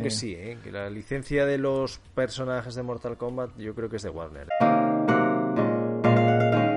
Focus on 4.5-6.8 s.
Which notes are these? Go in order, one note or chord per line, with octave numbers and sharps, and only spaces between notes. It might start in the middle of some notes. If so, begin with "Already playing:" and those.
Already playing: D#5 F5
C3 D#3 A#3 C#4
C3 F#3 A#3 F#5
A#2 G#3 C#4
A#2 G#3 C#4 F5
F5
F#5
F5
D#3 G#3 C#4 F5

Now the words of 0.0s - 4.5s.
de- que sí, ¿eh? que la licencia de los personajes de Mortal Kombat yo creo que es de Warner.